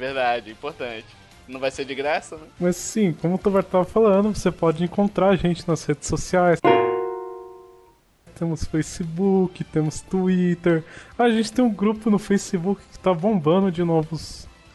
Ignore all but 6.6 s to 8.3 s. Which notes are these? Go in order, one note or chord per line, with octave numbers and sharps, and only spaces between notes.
F4 F#4 A#4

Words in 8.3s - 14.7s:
Temos Facebook, temos Twitter. A gente tem um grupo no Facebook que tá bombando de novos